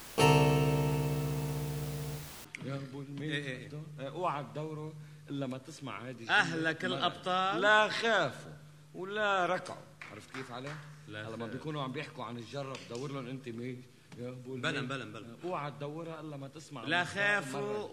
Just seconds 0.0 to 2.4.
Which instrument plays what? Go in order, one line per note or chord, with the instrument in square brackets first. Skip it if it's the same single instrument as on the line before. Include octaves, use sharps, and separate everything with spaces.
[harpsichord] C2 D3 A4 A#5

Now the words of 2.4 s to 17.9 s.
يا أبو المين. إيه إيه. إيه، أوعى تدوره إلا ما تسمع هذه أهلك الأبطال. لا خافوا ولا ركعوا. عرفت كيف عليه؟ لا هلا ما خافوا. بيكونوا عم بيحكوا عن الجرب. دور لهم أنت مين. بلن بلن بلن أوعى تدورها إلا ما تسمع لا خافوا.